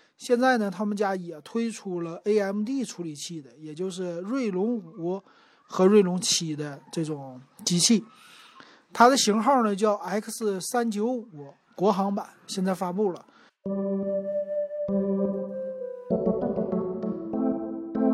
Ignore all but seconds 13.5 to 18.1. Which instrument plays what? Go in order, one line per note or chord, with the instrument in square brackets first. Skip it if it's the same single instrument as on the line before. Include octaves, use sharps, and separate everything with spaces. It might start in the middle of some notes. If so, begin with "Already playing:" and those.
[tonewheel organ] G3 [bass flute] D5
[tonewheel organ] G3 [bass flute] C5
[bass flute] D5
C5
C5
C5
B4
[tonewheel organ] F#3 A3 [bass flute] A4
[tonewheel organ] F#3 A3
[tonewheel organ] G3 B3 [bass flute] G4
[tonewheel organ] F#3 A3
[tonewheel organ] F#3 A3 [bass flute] F#4
[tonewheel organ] F#3 A3 [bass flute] E4
[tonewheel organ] A3 C4
A3 C4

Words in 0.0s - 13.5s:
现在呢，他们家也推出了 AMD 处理器的，也就是锐龙五 和锐龙七的这种机器。它的型号呢叫 X 三九五国行版，现在发布了。